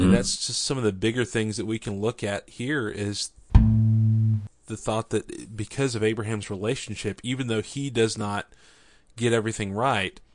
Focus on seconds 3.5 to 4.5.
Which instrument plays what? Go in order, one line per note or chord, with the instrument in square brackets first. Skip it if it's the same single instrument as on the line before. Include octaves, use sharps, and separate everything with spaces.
[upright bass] A2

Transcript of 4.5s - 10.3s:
the thought that because of Abraham's relationship, even though he does not get everything right,